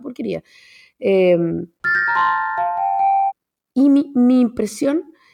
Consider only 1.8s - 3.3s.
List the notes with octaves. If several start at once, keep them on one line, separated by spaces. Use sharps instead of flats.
F6 A6
G6 A#6
A#5
A5 C6
F5 A5
G5
G5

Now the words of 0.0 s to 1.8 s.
porquería. Eh,